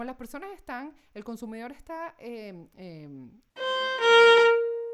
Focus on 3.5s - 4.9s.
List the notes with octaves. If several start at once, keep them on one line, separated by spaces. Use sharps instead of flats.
C5
A#4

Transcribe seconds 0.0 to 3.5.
las personas están, el consumidor está em, em,